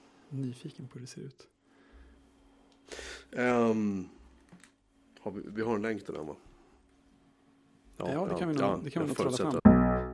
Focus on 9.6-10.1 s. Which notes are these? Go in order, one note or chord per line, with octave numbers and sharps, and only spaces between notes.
B1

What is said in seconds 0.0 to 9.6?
nyfiken på hur det ser ut. Ehm, har vi, vi har en länk till den va? Ja, det kan vi nog- ja, det kan vi nog förutsätter fram.